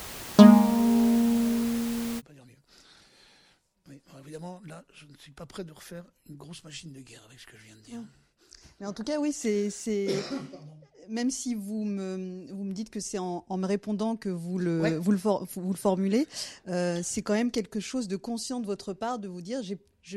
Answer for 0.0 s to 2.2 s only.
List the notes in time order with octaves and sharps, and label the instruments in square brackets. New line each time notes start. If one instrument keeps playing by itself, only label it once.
[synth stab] G#3 [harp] A#3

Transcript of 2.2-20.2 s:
pas dire mieux. Oui, alors évidemment, là, je ne suis pas prêt de refaire une grosse machine de guerre avec ce que je viens de dire. Mais en tout cas, oui, c'est, c'est, même si vous me, vous me dites que c'est en, en me répondant que vous le, Ouais. vous le, for- vous le formulez, euh, c'est quand même quelque chose de conscient de votre part de vous dire, j'ai, je